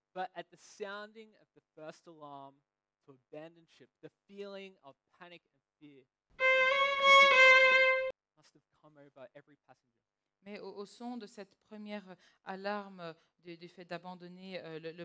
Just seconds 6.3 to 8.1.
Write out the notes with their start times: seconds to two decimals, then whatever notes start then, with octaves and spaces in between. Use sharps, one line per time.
6.40 C5
6.71 C#5
7.02 C#5
7.34 C5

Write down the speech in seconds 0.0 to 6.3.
But at the sounding of the first alarm to abandon ship, the feeling of panic and fear